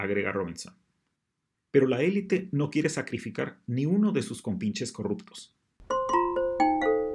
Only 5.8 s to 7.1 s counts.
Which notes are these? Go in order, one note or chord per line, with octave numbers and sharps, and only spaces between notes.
C5 C6
C6
F4 A#5
C5
D#4 G5
A4 C5 F5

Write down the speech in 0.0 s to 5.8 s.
agrega Robinson. Pero la élite no quiere sacrificar ni uno de sus compinches corruptos